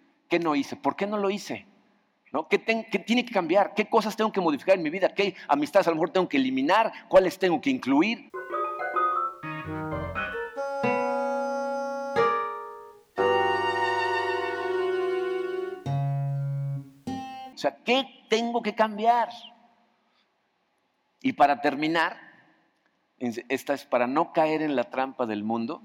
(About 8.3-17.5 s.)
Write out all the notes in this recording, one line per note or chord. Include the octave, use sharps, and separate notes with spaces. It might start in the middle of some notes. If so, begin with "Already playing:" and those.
F#4 C5 B5
F4 G#4 D5 D#6
A5
C5 D5 F5 F#5
F4 F#4 C5 A5 D#6
C#6 E6
D#3 C#4 D#4
F#2 D#3
F1 C5 D5 C6
G3 C#4 C5 D#5 E6 F#6 G7
A4 A#4
C#4
B3
G#4 A#4 D5
G2 F4 F#4 A#5
C#3
C4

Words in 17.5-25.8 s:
O sea, ¿qué tengo que cambiar? Y para terminar, esta es para no caer en la trampa del mundo.